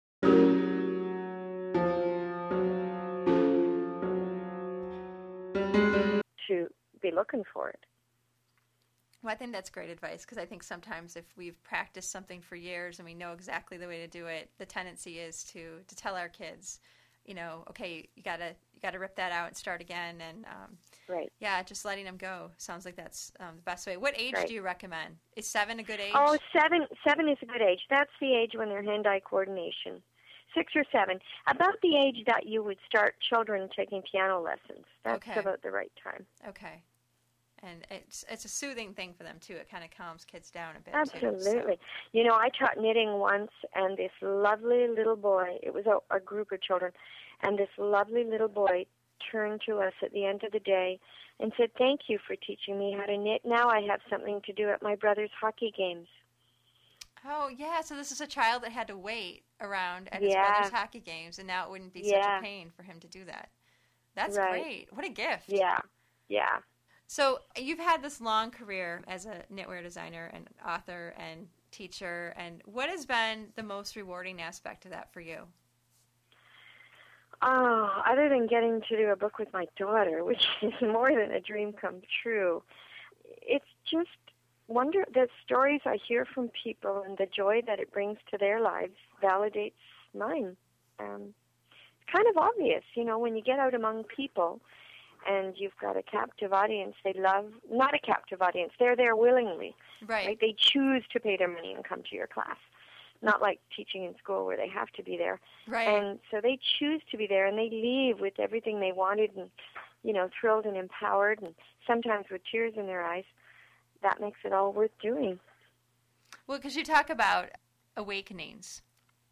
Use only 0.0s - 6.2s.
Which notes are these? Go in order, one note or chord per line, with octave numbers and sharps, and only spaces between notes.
F#3 A3 C#4 E4 G4 A#4
F3
F#3
F3 C#4 F4 A4
F#3
G3
G#3
G3